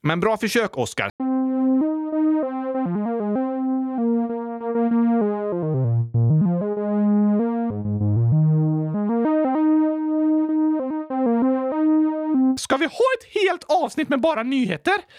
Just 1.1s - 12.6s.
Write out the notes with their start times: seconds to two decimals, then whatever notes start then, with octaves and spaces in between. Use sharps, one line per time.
1.20 C4
1.81 D#4
2.12 D#4
2.43 C4
2.75 C4
2.86 F3
2.95 G#3
3.06 A#3
3.20 G#3
3.36 C4
3.98 A#3
4.29 A#3
4.60 A#3
4.75 A#3
4.91 A#3
5.21 G#3
5.52 F3
5.63 D#3
5.74 C3
5.84 A#2
6.14 A#2
6.30 D#3
6.41 G#3
6.46 F3
6.61 G#3
6.77 G#3
7.39 A#3
7.70 G#2
7.85 G#2
8.01 G#2
8.16 A#2
8.32 D#3
8.94 G#3
9.09 A#3
9.25 D#4
9.45 C4
9.55 D#4
10.49 D#4
10.80 C4
10.90 D#4
11.10 C4
11.26 A#3
11.42 C4
11.72 D#4
12.34 C4